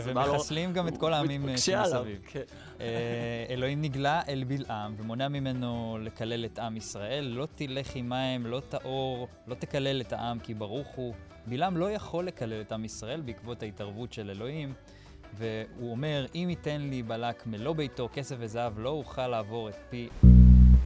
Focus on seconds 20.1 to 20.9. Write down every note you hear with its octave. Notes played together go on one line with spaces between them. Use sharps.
B1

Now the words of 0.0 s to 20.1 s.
מה לו- ומחסלים גם את כל העמים אה, שמסביב. כן. אה, אלוהים נגלה אל בלעם ומונע ממנו לקלל את עם ישראל. לא תלך עמהם, לא תאור, לא תקלל את העם כי ברוך הוא. בלעם לא יכול לקלל את עם ישראל בעקבות ההתערבות של אלוהים. והוא אומר, אם ייתן לי בלק מלוא ביתו כסף וזהב, לא אוכל לעבור את פי